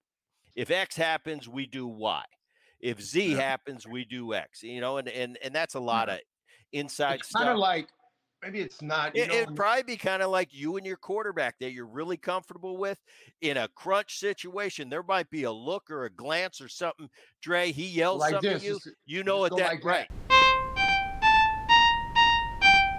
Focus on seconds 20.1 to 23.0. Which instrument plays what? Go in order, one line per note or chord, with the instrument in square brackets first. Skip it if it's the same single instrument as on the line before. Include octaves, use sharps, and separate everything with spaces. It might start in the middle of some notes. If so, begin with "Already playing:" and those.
[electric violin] C5
G5
A5
A#5
A#5
G5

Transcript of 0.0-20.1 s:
if x happens we do y if z yeah. happens we do x you know and and and that's a lot yeah. of inside it's kind of like maybe it's not. It, would probably be kind of like you and your quarterback that you're really comfortable with in a crunch situation. There might be a look or a glance or something. Dre, he yells like something this. you. Just, you know what that like right.